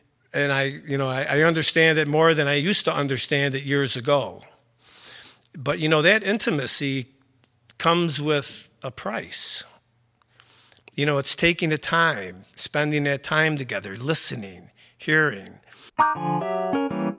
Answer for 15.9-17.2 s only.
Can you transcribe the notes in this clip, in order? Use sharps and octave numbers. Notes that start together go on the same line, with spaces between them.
D#4 A#5 D6 F#6 G6
D3 F3 G#5
F#3 G4 E5
C#4 A#4
E3 G3 A#3 C#4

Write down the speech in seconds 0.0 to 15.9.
and I, you know, I, I, understand it more than I used to understand it years ago. But you know, that intimacy comes with a price. You know, it's taking the time, spending that time together, listening, hearing.